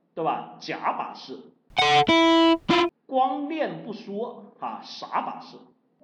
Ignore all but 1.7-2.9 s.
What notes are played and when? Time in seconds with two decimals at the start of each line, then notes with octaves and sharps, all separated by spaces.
1.78 A4 F#5
2.09 E4
2.70 E4 F4